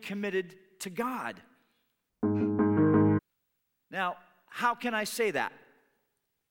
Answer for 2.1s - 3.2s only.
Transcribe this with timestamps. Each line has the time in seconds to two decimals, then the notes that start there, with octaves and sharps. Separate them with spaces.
2.23 G#2
2.41 G#2
2.59 G#2
2.77 D#3
2.94 G#2